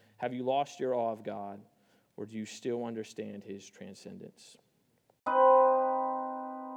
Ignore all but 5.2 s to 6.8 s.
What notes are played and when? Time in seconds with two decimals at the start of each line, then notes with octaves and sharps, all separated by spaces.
5.26 C4 D#4 B4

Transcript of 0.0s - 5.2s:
have you lost your awe of God, or do you still understand his transcendence?